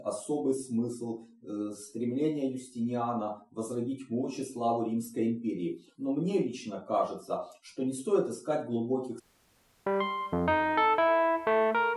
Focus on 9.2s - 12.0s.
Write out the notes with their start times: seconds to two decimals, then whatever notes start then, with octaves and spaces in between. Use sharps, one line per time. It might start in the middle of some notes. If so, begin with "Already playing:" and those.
9.86 G3
10.00 C6
10.32 F2
10.48 D#4
10.77 A4
10.98 E4
11.47 A3
11.75 A#4